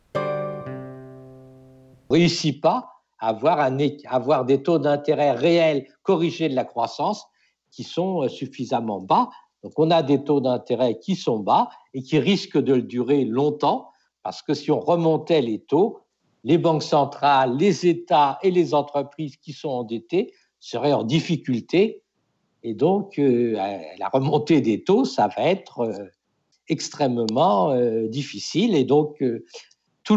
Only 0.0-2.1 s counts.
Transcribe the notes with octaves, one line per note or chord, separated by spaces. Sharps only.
D3 G3 F#4 C5 D5
C3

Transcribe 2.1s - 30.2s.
réussit pas à avoir, un, avoir des taux d'intérêt réels corrigés de la croissance qui sont euh, suffisamment bas. Donc, on a des taux d'intérêt qui sont bas et qui risquent de le durer longtemps parce que si on remontait les taux, les banques centrales, les États et les entreprises qui sont endettés seraient en difficulté. Et donc, euh, la remontée des taux, ça va être euh, extrêmement euh, difficile. Et donc, tout